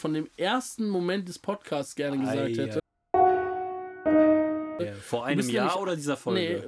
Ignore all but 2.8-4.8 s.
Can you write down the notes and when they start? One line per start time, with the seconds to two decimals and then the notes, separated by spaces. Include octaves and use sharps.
3.14 F#4
4.06 D#4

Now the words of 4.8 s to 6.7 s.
Ja, ja. Vor einem Jahr nämlich, oder dieser Folge?